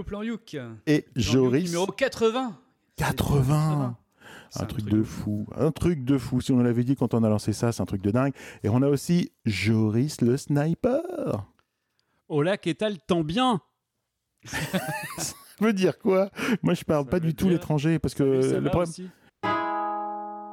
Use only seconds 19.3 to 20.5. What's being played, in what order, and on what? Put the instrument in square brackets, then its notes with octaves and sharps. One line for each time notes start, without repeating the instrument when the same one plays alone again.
[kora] G#3 E4 G#4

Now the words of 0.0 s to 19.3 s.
plan Youk. Et Joris. numéro 80. 80. Un, truc, de fou. Un truc de fou. Si on l'avait dit quand on a lancé ça, c'est un truc de dingue. Et on a aussi Joris le sniper. Hola, qu'est-ce tant bien Ça veut dire quoi? Moi, je parle pas du tout l'étranger parce que le problème.